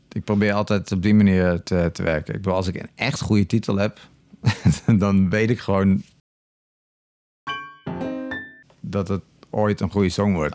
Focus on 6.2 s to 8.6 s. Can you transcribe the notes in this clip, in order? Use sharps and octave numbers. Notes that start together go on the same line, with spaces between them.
C#6 G6 D7 F#7
D#1 F2
C4 D#4
A6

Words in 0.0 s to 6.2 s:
ik probeer altijd op die manier te, te werken. Ik bedoel, als ik een echt goede titel heb, dan weet ik gewoon